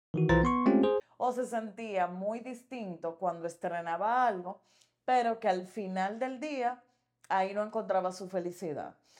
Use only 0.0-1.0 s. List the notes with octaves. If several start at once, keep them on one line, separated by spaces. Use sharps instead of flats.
D#3 E3 F#4
B1 E3 F4 C5 A#5 A6
B3 C6 C#6
G#3 A3 C4 C#4 F4 G4
G#4 C5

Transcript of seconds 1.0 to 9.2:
o se sentía muy distinto cuando estrenaba algo, pero que al final del día ahí no encontraba su felicidad.